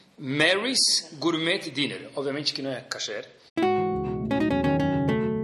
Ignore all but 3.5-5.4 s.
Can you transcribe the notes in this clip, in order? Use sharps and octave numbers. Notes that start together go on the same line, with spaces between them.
E4
G#2 F#4
E3
C#2
B2
A2
C#4
F#3 D#4
E2 C#4
D#3 C#4
F#2 C#4
C#3
B2 A3
F#3